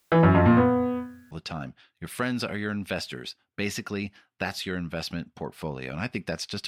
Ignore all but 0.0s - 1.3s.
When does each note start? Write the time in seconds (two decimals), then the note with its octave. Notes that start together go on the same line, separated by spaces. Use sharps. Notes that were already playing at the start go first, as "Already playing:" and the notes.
0.12 E3
0.23 F#2
0.34 F2
0.46 A#2
0.57 B3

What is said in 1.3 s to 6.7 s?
the time. Your friends are your investors. Basically, that's your investment portfolio. And I think that's just